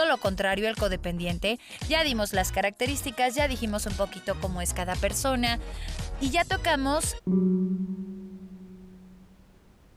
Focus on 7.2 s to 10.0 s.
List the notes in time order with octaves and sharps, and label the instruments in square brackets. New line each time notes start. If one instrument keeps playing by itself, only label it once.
[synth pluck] F#3 G3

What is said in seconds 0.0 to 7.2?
lo contrario al codependiente. Ya dimos las características, ya dijimos un poquito cómo es cada persona y ya tocamos